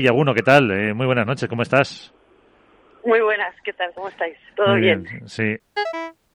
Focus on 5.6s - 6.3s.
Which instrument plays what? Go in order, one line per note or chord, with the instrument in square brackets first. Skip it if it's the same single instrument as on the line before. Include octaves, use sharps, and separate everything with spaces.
[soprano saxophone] G#4
E5
E4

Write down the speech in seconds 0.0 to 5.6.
Yaguno, ¿qué tal? Eh, muy buenas noches, ¿cómo estás? Muy buenas, ¿qué tal? ¿Cómo estáis? ¿Todo bien? Sí,